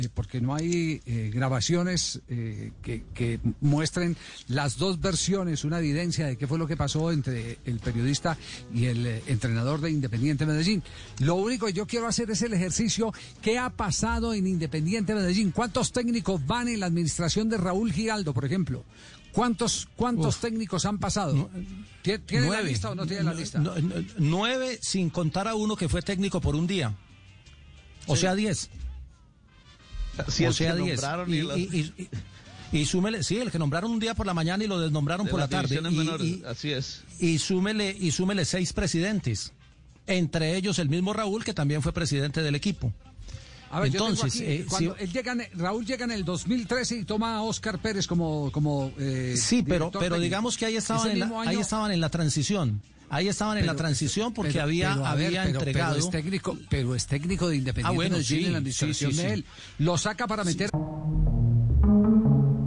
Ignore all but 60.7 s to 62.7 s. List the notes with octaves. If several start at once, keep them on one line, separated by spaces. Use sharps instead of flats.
D#3
F1
A#2
C#2
G#3
A3
C#3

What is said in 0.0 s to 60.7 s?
porque no hay grabaciones que, que muestren las dos versiones, una evidencia de qué fue lo que pasó entre el periodista y el eh, entrenador de Independiente Medellín. Lo único que yo quiero hacer es el ejercicio, ¿qué ha pasado en Independiente Medellín? ¿Cuántos técnicos van en la administración de Raúl Giraldo, por ejemplo? ¿Cuántos, cuántos técnicos han pasado? ¿Tie- ¿Tiene la Nueve. lista o no tiene la lista? No, no, nueve sin contar a uno que fue técnico por un día. O sea, diez. O que sea, diez. nombraron Y, y- y- súmele, sí, el que nombraron un día por la mañana y lo desnombraron de por la tarde. Y, menores, y- así es. y súmele, y súmele seis presidentes. Entre ellos el mismo Raúl, que también fue presidente del equipo. A ver, Entonces, yo aquí, eh, cuando él llega, en- Raúl llega en el 2013 y toma a Oscar Pérez como, como eh, Sí, pero, pero digamos que ahí estaban, en la, ahí estaban en la transición. Ahí estaban en la transición porque pero- había, pero, ver, entregado. Pero es técnico, pero es técnico de Independiente Ah, bueno, sí, la administración sí, sí. de él. Lo saca para meter